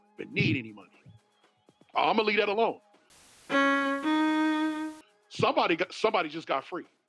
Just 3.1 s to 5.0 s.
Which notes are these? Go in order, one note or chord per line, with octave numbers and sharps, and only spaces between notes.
C#4
D#4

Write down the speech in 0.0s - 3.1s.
need any money. I'm gonna leave that alone.